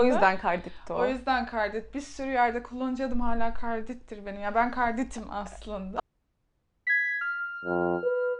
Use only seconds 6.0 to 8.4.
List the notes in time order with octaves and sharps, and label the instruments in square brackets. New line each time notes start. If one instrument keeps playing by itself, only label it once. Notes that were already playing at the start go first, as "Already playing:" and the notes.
[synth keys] G#6 B6
F6
[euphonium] F2
B4